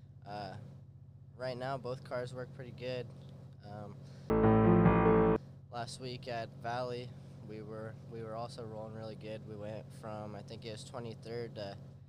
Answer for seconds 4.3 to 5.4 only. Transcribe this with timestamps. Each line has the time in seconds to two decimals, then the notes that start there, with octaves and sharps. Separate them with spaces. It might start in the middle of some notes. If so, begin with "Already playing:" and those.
Already playing: A1 A3
4.43 A2
4.64 F3
4.85 A1
5.05 A3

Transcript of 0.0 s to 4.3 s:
uh, right now, both cars work pretty good. Um,